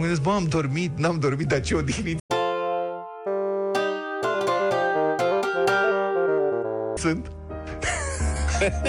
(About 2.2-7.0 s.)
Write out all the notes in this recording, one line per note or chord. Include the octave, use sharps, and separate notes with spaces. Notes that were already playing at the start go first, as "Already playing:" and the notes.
F3 F4 A4
G3
D#4 G4
A3 D4 F4
G3
G4
F3 D4 F4
G3
F3 D#4 G4
D#3
F3 F4 A4
G3
G4 A#4
F3
G3 G4 A#4
A3
G3
F3
D#3
D3
A#2
A2